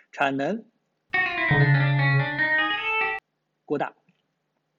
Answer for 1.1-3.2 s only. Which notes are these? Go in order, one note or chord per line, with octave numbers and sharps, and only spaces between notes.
F#4
F4
E4
D3 D#4
C#3 D4
C#4
D4
C#4
D4
D#4
G#4
G#4
A4
G4